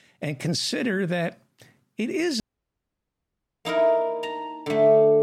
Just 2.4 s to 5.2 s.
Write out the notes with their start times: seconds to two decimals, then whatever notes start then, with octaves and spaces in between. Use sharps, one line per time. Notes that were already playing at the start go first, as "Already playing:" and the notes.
3.65 A#3 D#4 E4 A#4
4.23 A5 A#5
4.66 D3 A3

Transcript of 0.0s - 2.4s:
and consider that it is